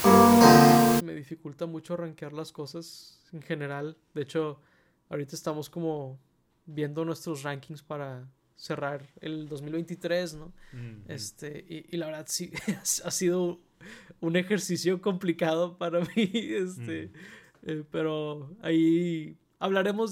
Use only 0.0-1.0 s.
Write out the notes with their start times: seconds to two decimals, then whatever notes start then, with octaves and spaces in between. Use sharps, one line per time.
0.04 G2 A#3
0.41 D3 F3 C4 D#4